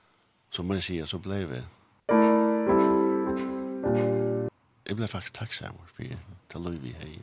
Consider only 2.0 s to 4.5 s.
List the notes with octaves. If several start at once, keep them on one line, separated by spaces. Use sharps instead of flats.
A3 E4 A#4 D5
G3 C4 E4 A4
G3 C4 G4
A#2 G3 D4 G4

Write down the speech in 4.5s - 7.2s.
Jag blev faktiskt tacksam för att ta lov i hej.